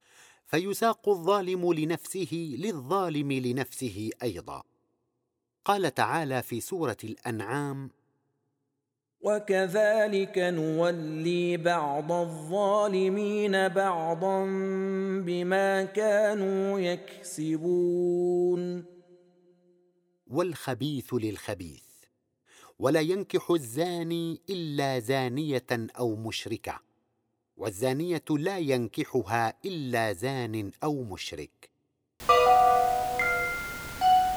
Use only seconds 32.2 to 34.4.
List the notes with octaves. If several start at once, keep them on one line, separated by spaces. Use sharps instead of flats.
B4 D#5 F5 D6
F#5
F6 C7
F#5